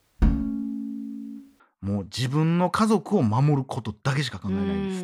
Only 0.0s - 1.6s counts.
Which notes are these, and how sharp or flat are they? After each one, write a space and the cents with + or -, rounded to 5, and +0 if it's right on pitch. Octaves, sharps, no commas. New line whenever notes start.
A3 +15 C#4 +0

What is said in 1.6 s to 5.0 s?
もう自分の家族を守ることだけしか考えないんです。